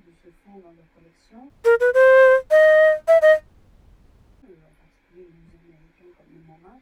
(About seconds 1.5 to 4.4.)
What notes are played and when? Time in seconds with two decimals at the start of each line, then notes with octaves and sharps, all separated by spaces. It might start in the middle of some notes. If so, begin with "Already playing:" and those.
1.65 A#4
1.80 B4
1.94 C5
2.51 D#5
3.08 E5
3.22 D#5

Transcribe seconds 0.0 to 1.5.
de ce fonds dans leur collection,